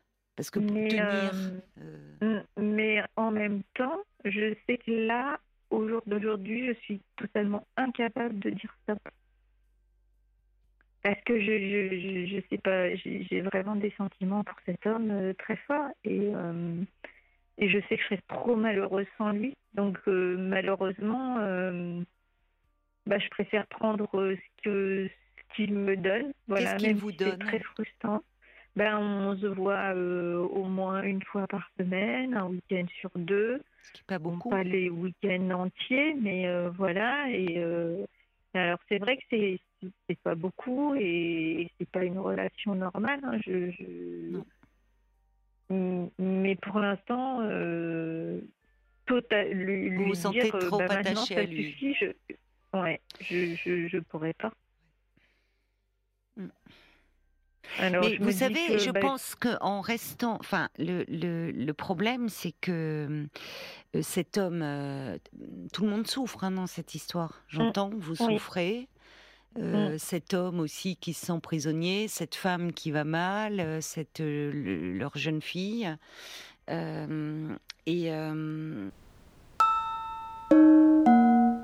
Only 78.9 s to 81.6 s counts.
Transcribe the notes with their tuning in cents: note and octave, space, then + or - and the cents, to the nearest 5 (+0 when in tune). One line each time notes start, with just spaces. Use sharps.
A5 +35 E6 +0
D#4 +0 C#5 +0
A#3 +0 F#5 -10